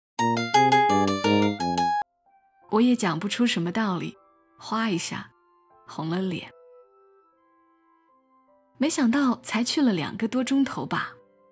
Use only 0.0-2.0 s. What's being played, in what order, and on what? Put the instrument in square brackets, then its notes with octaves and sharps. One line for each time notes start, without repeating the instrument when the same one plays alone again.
[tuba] A#2 [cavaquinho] A#5
[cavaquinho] F5
[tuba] C3 [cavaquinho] G#4
[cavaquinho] G#4
[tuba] G2 [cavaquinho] D5
[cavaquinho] D5
[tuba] G#2 [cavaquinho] A#4
[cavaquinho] F5
[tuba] F2 [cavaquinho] G#5
[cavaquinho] G#5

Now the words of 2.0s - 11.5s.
我也讲不出什么道理，哗一下红了脸。没想到才去了两个多钟头吧，